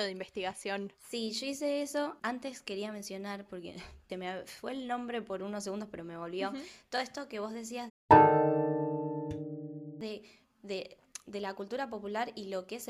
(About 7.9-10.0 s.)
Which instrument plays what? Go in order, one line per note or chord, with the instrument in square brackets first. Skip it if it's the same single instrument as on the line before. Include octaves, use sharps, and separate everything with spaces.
[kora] D3 D#3 A4 [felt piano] A5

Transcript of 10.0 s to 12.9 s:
de, de, la cultura popular y lo que es